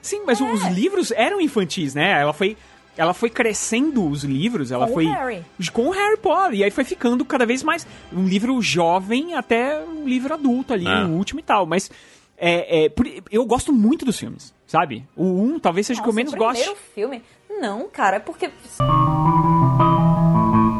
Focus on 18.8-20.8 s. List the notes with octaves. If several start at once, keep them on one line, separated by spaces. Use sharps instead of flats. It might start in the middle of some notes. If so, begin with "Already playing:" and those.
Already playing: C3 D5
D#3
D#3
E3
E3
C3
E3 D#5
E3
E3
A2
A2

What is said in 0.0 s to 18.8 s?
Sim, mas É. os livros eram infantis, né? Ela foi. Ela foi crescendo os livros, ela Com o foi. Harry. Com o Harry Potter. E aí foi ficando cada vez mais um livro jovem até um livro adulto ali, Ah. o último e tal. Mas é, é, eu gosto muito dos filmes, sabe? O 1 talvez seja o que eu Nossa, menos o gosto. primeiro filme. Não, cara, é porque.